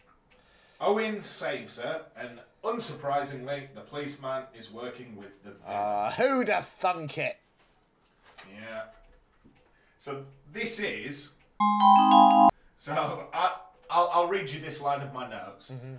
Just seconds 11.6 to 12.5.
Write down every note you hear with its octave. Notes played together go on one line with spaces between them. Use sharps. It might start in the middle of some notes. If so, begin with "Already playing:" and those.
Already playing: G#3 G#5 C6
G5 B5
C4 D#4
F5 G#5
F5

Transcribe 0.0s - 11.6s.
Owen saves her, and unsurprisingly, the policeman is working with the villain. Uh, who'd have thunk it? Yeah. So this is.